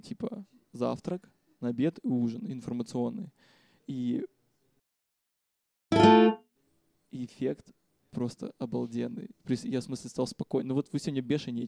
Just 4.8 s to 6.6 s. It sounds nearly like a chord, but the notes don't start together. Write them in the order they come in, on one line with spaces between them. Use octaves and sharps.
E4 A4 F4 A3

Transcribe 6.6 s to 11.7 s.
эффект просто обалденный. Я, в смысле, стал спокойным. Ну вот вы сегодня бешенее,